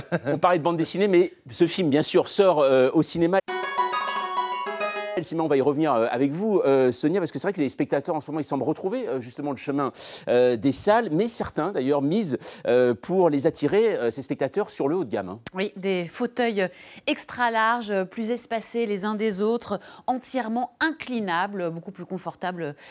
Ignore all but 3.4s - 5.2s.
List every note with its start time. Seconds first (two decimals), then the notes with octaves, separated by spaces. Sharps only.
3.48 F#4 B5
3.63 C#5 C#6
3.78 F#4 B5
3.92 C#5 D#6
4.01 C#6
4.07 C#5 B5
4.16 C#6
4.22 F#4
4.36 F#4 B5
4.52 C#5
4.66 G#4 E5
4.80 G#4 D#5
4.96 G#4